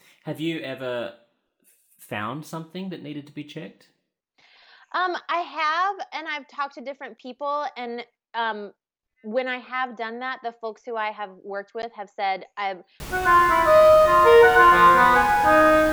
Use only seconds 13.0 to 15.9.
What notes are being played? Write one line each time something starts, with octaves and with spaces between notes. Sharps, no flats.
F#4
F4
E4
D#5
F4
A#4
F#5
F4
F3
B3
G#5
D#4